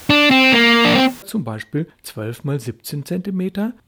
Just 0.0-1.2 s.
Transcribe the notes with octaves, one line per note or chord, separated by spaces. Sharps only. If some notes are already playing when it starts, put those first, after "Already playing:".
D4
C4
A#3
D4
C4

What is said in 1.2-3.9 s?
zum Beispiel 12 x 17 cm